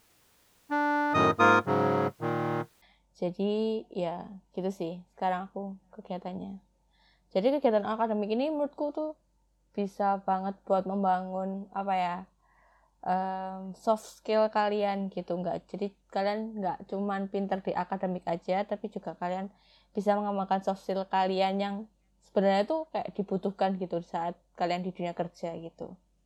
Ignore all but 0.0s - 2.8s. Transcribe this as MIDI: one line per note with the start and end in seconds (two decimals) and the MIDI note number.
0.71 1.13 62
1.14 1.31 42
1.14 1.31 45
1.14 1.31 51
1.14 1.31 75
1.14 1.31 87
1.39 1.59 44
1.39 1.59 58
1.39 1.59 65
1.39 1.59 70
1.39 1.59 87
1.66 2.07 44
1.66 2.07 49
1.66 2.07 54
2.21 2.61 46
2.21 2.61 51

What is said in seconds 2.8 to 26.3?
Jadi ya gitu sih sekarang aku kegiatannya. Jadi kegiatan akademik ini menurutku tuh bisa banget buat membangun apa ya em, soft skill kalian gitu nggak jadi kalian nggak cuman pinter di akademik aja tapi juga kalian bisa mengembangkan soft skill kalian yang sebenarnya tuh kayak dibutuhkan gitu saat kalian di dunia kerja gitu.